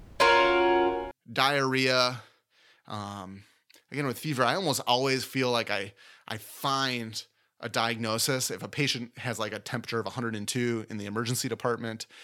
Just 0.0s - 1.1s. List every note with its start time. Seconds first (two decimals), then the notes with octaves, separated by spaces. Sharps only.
0.20 C#4 F4 F#4 A#4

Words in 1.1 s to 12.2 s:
diarrhea. Um, again, with fever, I almost always feel like I I find a diagnosis if a patient has like a temperature of 102 in the emergency department